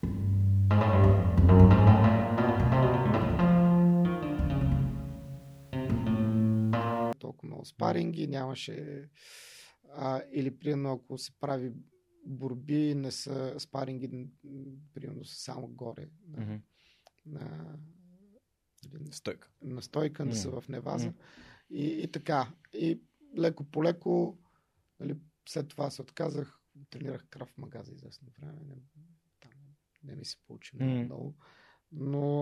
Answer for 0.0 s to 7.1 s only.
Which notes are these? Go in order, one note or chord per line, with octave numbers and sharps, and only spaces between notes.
G2
G#2
A2
G2
F2
F2
F#2
G2
G#2
A2
A#2
B2
A#2
B2
C3
B2
A#2
G#2
A2
D3
E3
F3
D#3
D3
D3
C#3
C#3
C#3
C3
A#2
A2
A#2